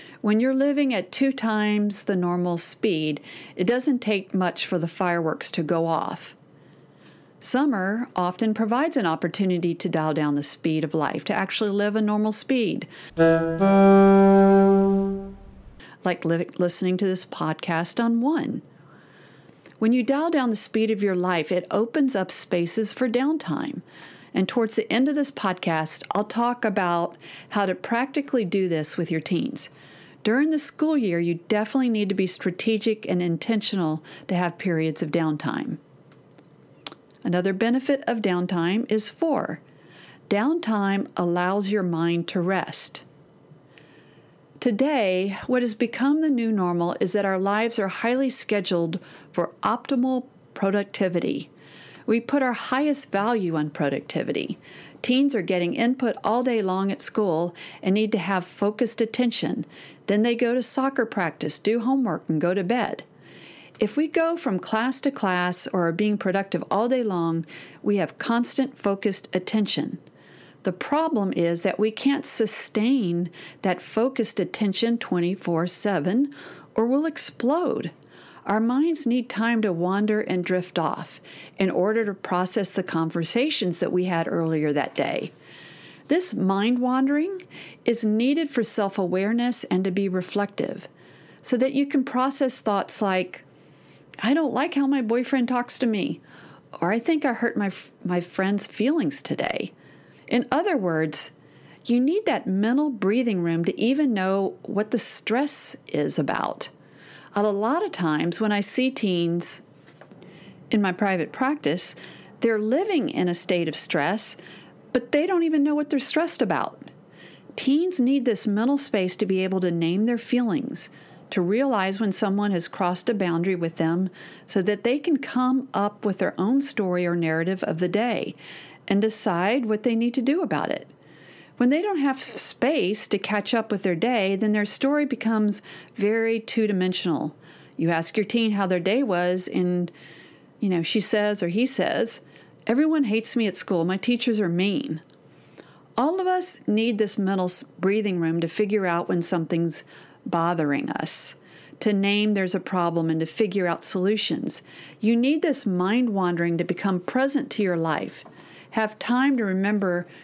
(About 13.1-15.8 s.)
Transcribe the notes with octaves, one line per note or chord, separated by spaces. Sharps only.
E3
G3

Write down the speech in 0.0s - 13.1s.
When you're living at two times the normal speed, it doesn't take much for the fireworks to go off. Summer often provides an opportunity to dial down the speed of life, to actually live a normal speed,